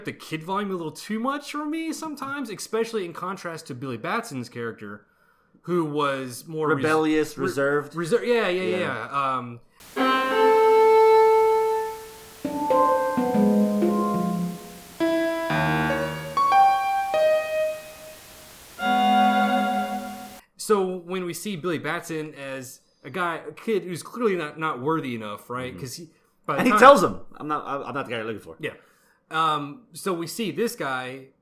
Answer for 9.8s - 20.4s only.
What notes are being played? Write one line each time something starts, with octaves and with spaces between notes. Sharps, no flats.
C4
A4
D4
C5
B3
G#3
F4
F3
E4
D#2
C#5
C#6
G5
D#5
G#3 B3 C#5 F5 F#5 F6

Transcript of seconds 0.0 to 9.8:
the kid volume a little too much for me sometimes, especially in contrast to Billy Batson's character, who was more res- Rebellious, reserved. Reserve, yeah, yeah, yeah. Yeah. Um,